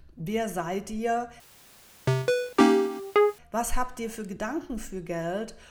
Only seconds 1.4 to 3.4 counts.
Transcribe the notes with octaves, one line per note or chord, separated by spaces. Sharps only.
C3
B4
A#3 C#4 D#4 G4
G#4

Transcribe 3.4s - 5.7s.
Was habt ihr für Gedanken für Geld?